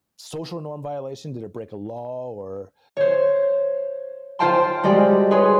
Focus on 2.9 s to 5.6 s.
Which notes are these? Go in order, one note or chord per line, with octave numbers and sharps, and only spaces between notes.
C5 C#5
F4 C5 F5 G5 A5 C6
G3 G#3 F#4 G4 D5
G#4 B4 C#5 C6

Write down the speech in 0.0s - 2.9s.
social norm violation? Did it break a law or